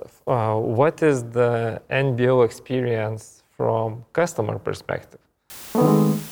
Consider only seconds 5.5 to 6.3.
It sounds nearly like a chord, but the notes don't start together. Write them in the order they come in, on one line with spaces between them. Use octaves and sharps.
A3 B3 D#3 C4 G#3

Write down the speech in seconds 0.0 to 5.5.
what is the NBO experience from customer perspective?